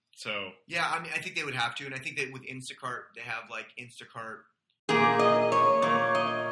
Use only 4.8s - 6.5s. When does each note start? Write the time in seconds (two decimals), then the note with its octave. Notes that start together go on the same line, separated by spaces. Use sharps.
4.89 A#2 A#3 G#4
5.19 D#5
5.52 C#5
5.82 A#2 A#3 C#5
6.15 D#5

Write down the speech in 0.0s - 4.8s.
so Yeah, I mean, I think they would have to, and I think that with Instacart, they have like Instacart.